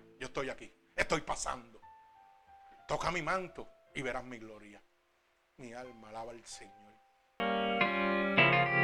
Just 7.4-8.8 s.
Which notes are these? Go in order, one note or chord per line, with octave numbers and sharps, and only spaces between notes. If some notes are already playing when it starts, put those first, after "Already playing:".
Already playing: G3 A#3 C#4
G3 C#4 F4
C#3 F3 A#3 C#4 E4
F4
G4